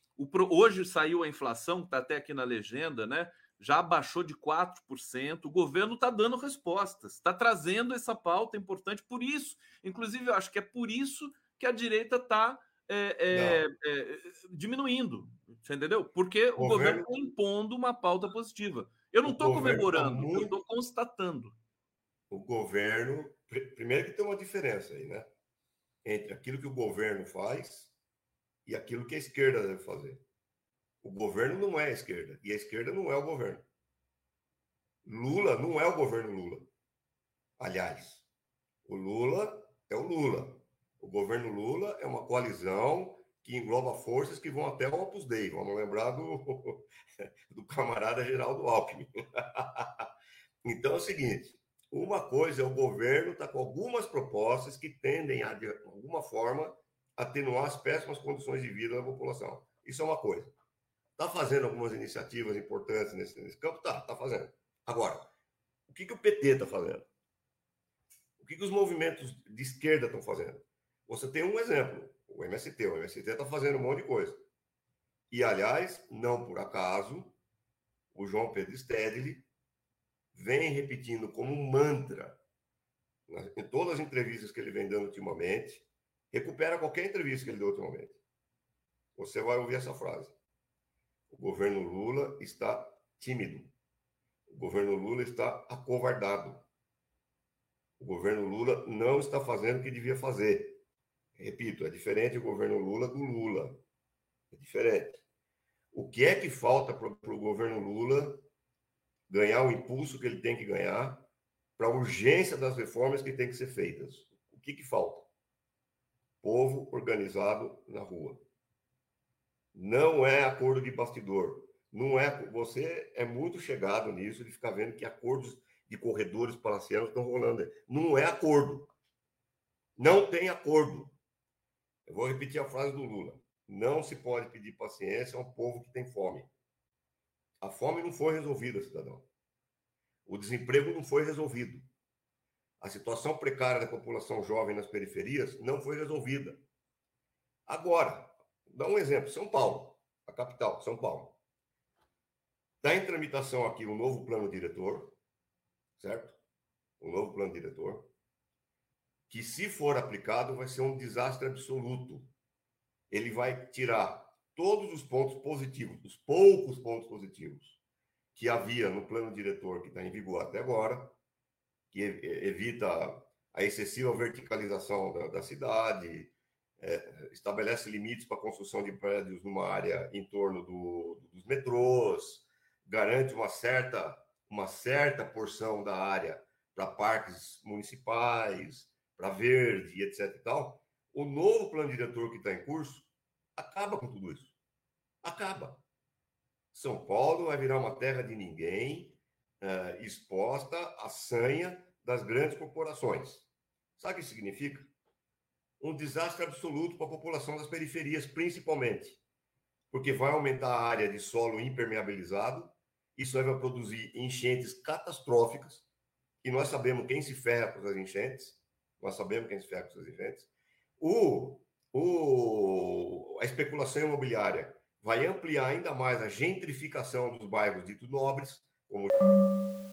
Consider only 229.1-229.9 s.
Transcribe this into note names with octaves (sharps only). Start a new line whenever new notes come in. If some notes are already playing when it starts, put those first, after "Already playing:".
Already playing: C#5
G3